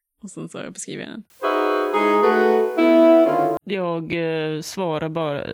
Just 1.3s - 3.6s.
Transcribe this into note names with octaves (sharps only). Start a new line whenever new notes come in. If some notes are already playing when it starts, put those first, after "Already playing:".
D#4 F#4 G#4 B4 C5 E5
G#3 D#4 E4 G#4
A3 F#4 B4
B3 E4
D3 D#3 C#4 F4